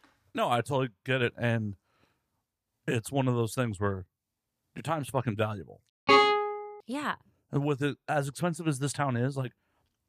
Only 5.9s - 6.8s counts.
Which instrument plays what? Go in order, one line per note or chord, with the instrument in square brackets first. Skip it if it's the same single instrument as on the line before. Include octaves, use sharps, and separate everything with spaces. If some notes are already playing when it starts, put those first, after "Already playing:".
[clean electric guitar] C#4 [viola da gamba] G#4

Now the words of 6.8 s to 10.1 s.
Yeah. And with it as expensive as this town is, like